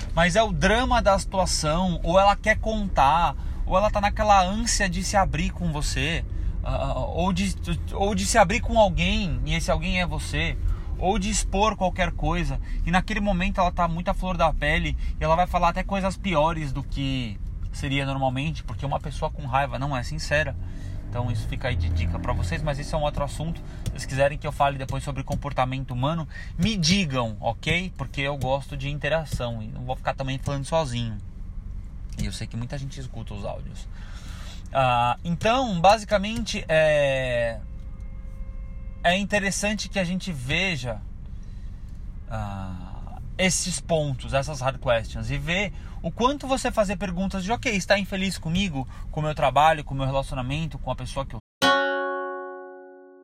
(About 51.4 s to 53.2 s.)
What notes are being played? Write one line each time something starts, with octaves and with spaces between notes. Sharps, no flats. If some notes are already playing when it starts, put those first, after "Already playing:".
C#4 F#4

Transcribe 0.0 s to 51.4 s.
mas é o drama da situação, ou ela quer contar, ou ela tá naquela ânsia de se abrir com você, uh, ou, de, ou de se abrir com alguém, e esse alguém é você, ou de expor qualquer coisa, e naquele momento ela tá muito à flor da pele, e ela vai falar até coisas piores do que seria normalmente, porque uma pessoa com raiva não é sincera. Então isso fica aí de dica para vocês, mas isso é um outro assunto. Se vocês quiserem que eu fale depois sobre comportamento humano, me digam, ok? Porque eu gosto de interação e não vou ficar também falando sozinho. E eu sei que muita gente escuta os áudios. Ah, então, basicamente, é, é interessante que a gente veja. Ah, esses pontos, essas hard questions e ver o quanto você fazer perguntas de ok, está infeliz comigo, com o meu trabalho, com o meu relacionamento, com a pessoa que eu